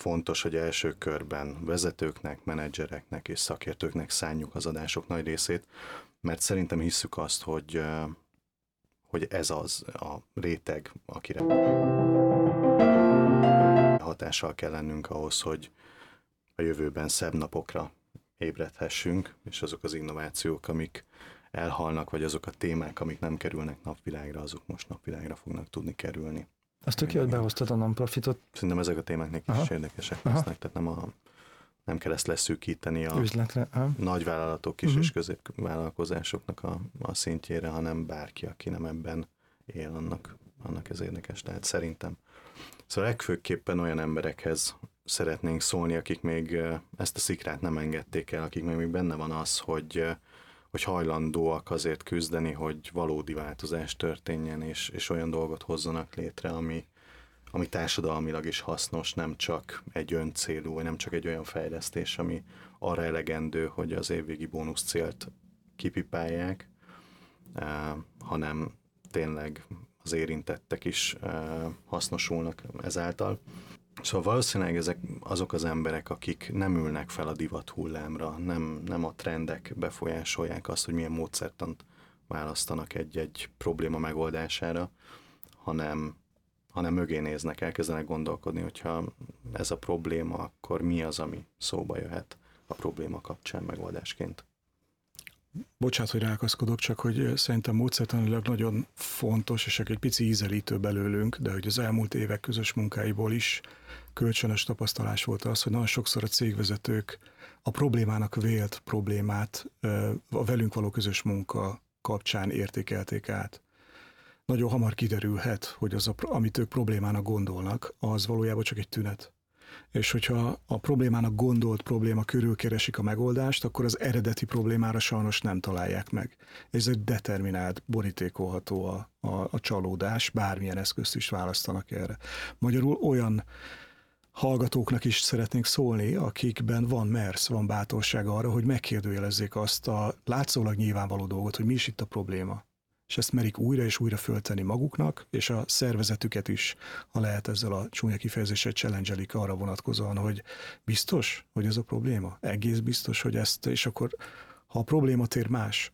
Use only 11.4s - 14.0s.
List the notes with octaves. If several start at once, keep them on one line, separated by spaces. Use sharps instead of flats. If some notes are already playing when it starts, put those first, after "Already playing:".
Already playing: E3
C4 E5
C3
C3
E3
C4
E3
E3
C4
A#3 E5
F3
C3
C3
C3 F5
F3
C3 E5